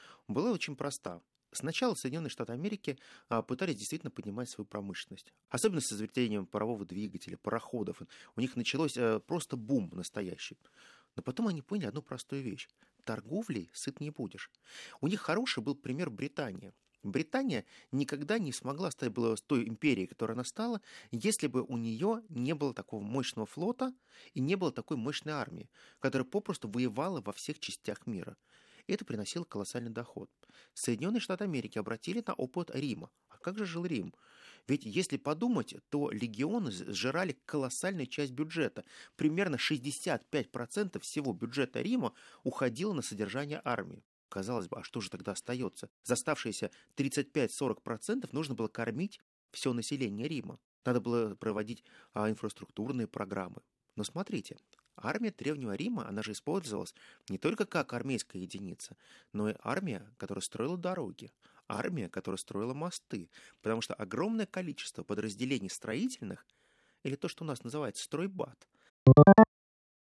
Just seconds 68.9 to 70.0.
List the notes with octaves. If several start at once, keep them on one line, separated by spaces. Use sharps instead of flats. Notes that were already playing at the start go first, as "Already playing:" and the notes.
C3
D3
G3
A3